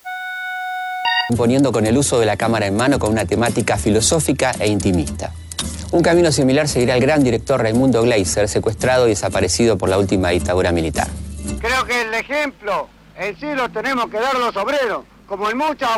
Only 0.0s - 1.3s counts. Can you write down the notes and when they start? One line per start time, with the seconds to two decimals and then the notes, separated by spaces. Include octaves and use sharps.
0.05 F#5
1.05 A#5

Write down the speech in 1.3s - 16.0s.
imponiendo con el uso de la cámara en mano con una temática filosófica e intimista. Un camino similar seguirá el gran director Raimundo Gleiser, secuestrado y desaparecido por la última dictadura militar. Creo que el ejemplo en sí lo tenemos que dar los obreros, como en muchas